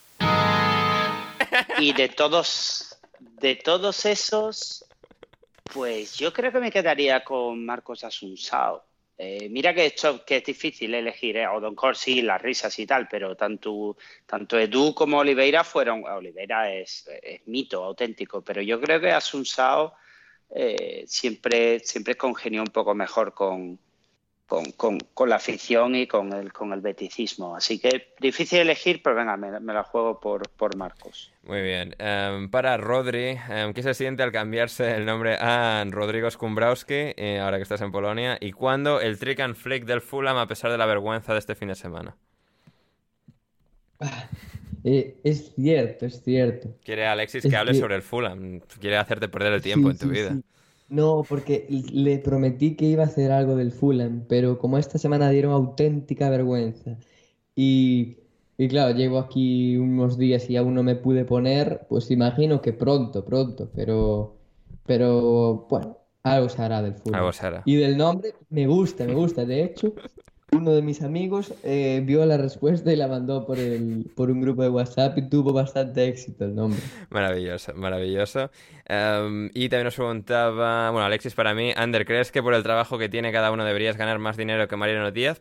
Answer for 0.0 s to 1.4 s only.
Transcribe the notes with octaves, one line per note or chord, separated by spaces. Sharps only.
G#2 D#3 F#3 G#3 B3 D#4 G#4 A4